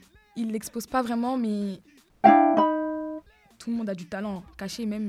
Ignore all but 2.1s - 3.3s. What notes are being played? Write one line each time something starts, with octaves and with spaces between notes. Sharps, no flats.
D4 E4 F5 G5
D#4 B5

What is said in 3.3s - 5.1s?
tout le monde a du talent, caché même.